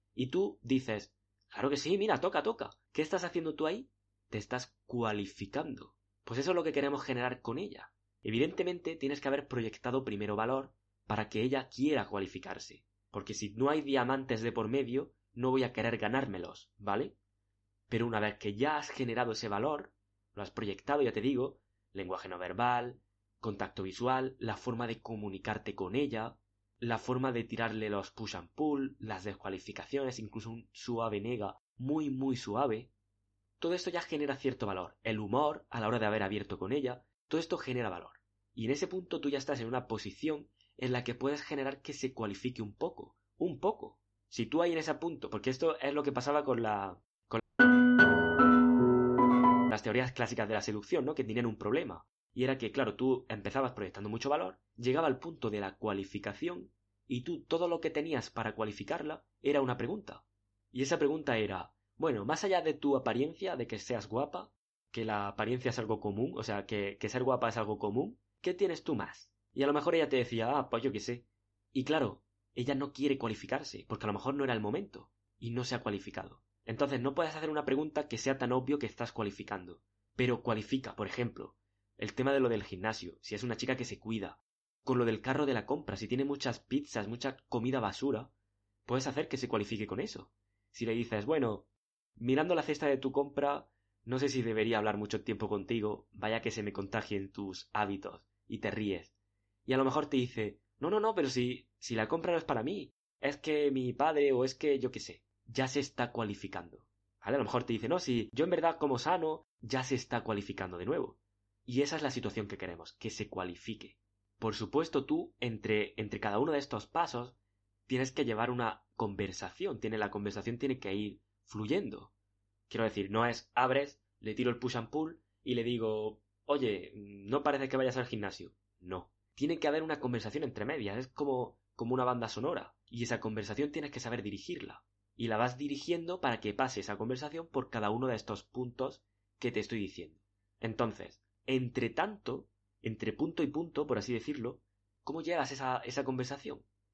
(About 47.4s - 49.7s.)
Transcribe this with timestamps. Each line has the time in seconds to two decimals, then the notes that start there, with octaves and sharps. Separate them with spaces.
47.59 B3 F#6
47.99 E2 F#6
48.39 B3 E6
48.79 B2
49.18 B3 B5
49.31 C#6
49.44 B5